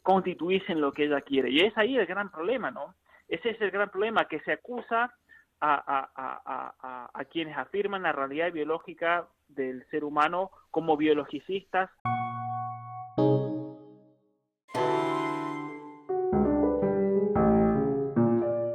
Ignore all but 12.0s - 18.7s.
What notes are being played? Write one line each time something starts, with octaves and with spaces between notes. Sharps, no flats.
A#2 F#5 C#6
C3 G3 D#4 G#4 C#5
D3 E3 F#4 G4 B4 D#5 C6
F#4
C#2
D4
B4
G3
G#3
A1
C#3
A#2
D5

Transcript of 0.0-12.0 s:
constituirse en lo que ella quiere. Y es ahí el gran problema, ¿no? Ese es el gran problema, que se acusa a, quienes afirman la realidad biológica del ser humano como biologicistas,